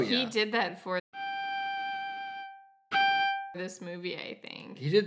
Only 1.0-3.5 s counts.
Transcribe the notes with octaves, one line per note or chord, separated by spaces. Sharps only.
G5
G5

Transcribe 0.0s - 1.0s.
yeah. He did that for